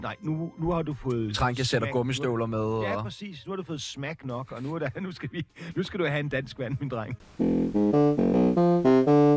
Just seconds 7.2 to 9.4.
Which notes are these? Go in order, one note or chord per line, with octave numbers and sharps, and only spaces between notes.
F1
G#2
D3
F#1
B1
F3
C3
D3